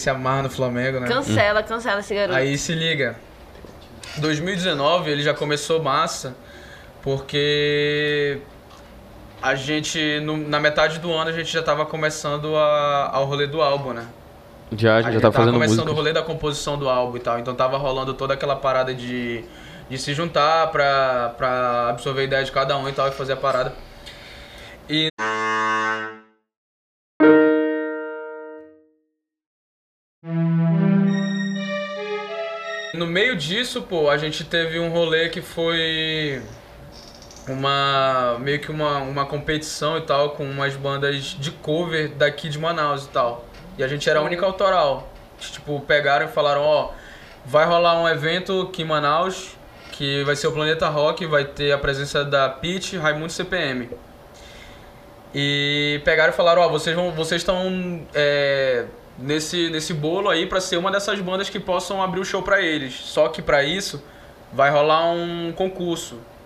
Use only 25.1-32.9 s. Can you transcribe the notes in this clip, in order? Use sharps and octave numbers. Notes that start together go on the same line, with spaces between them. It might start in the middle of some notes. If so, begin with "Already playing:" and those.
A2
D#4 A#4
E3
G3
A#6
D5
G#4
E5
A#6